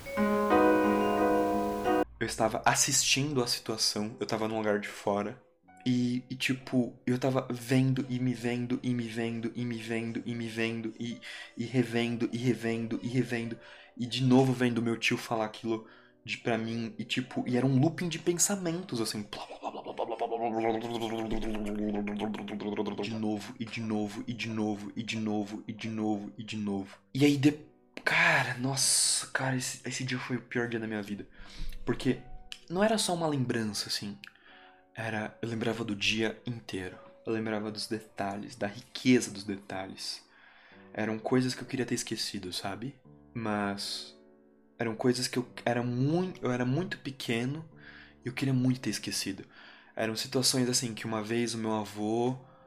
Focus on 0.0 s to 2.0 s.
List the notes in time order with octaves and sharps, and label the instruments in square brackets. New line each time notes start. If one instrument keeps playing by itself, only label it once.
[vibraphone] C#5
[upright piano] G#3 [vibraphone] D#5
[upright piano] D#4 F#4 B4 [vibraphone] F5
[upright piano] G#3 [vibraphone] F5
[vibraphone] F5
[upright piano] D#4 F#4 B4 [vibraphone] F5
[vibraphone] F5
[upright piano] G#3
[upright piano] D#4 F#4 B4 [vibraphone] F5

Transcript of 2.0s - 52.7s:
Eu estava assistindo a situação, eu tava num lugar de fora. E, e, tipo, eu tava vendo e me vendo e me vendo e me vendo e me vendo e, e revendo e revendo e revendo. E de novo vendo meu tio falar aquilo de pra mim. E tipo, e era um looping de pensamentos, assim. De novo, e de novo, e de novo, e de novo, e de novo, e de novo. E aí, de... cara, nossa, cara, esse, esse dia foi o pior dia da minha vida. Porque não era só uma lembrança, assim era. Eu lembrava do dia inteiro. Eu lembrava dos detalhes, da riqueza dos detalhes. Eram coisas que eu queria ter esquecido, sabe? Mas. Eram coisas que eu era muito. Eu era muito pequeno e eu queria muito ter esquecido. Eram situações assim que uma vez o meu avô.